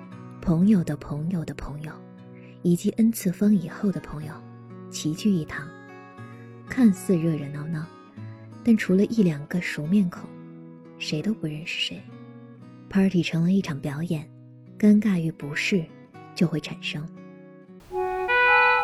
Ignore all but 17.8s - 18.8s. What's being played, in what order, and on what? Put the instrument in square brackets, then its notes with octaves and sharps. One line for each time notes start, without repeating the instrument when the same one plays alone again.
[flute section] F#4 G#5
[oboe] B4
[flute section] G#5 A5 E6